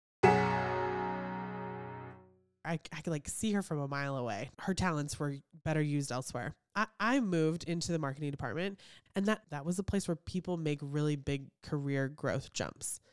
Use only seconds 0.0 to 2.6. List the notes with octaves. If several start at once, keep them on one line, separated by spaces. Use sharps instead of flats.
B1 F#2 G#4 F#5 B6 E7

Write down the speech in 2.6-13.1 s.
I, I could like see her from a mile away. Her talents were better used elsewhere. I, I moved into the marketing department and that that was a place where people make really big career growth jumps.